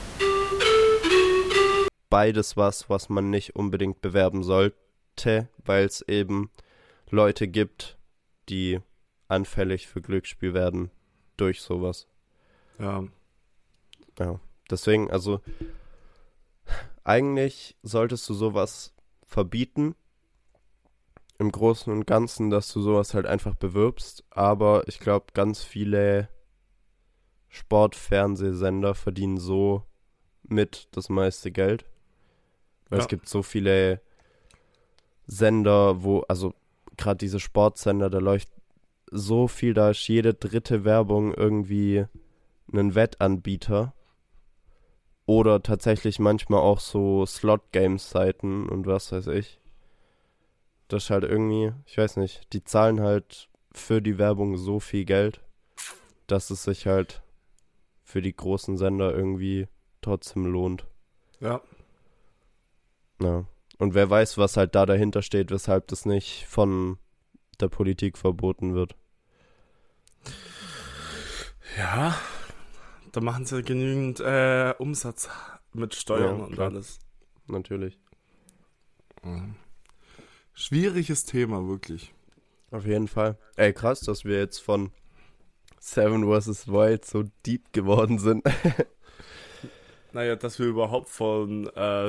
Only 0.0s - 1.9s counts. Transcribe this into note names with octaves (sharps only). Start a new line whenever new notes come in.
G4
B4
A4
E4
F#4
A4
G4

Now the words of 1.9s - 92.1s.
beides was, was man nicht unbedingt bewerben sollte, weil es eben Leute gibt, die anfällig für Glücksspiel werden durch sowas. Ja. Ja, deswegen, also eigentlich solltest du sowas verbieten. Im Großen und Ganzen, dass du sowas halt einfach bewirbst. Aber ich glaube, ganz viele Sportfernsehsender verdienen so mit das meiste Geld. Weil es Ja. gibt so viele Sender, wo, also gerade diese Sportsender, da läuft so viel, da ist jede dritte Werbung irgendwie einen Wettanbieter oder tatsächlich manchmal auch so Slot-Games-Seiten und was weiß ich. Das ist halt irgendwie, ich weiß nicht, die zahlen halt für die Werbung so viel Geld, dass es sich halt für die großen Sender irgendwie trotzdem lohnt. Ja. Ja. Und wer weiß, was halt da dahinter steht, weshalb das nicht von der Politik verboten wird. Ja. Da machen sie genügend äh, Umsatz mit Steuern Ja, und alles. Natürlich. Mhm. Schwieriges Thema, wirklich. Auf jeden Fall. Ey, krass, dass wir jetzt von Seven vs. Wild so deep geworden sind. Naja, dass wir überhaupt von äh,